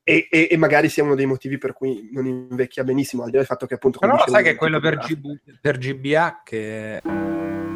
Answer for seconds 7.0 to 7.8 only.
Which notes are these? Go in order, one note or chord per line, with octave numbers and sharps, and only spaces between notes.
G2 E3